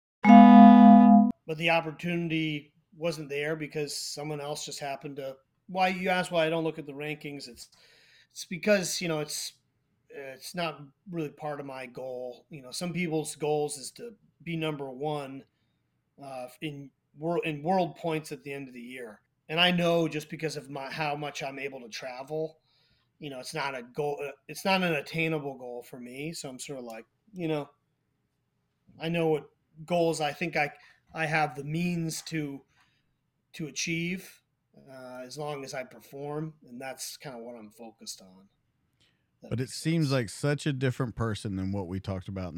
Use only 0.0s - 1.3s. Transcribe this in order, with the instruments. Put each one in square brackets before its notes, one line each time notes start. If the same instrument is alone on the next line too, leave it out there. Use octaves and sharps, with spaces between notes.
[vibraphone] G#3 F5 [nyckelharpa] B3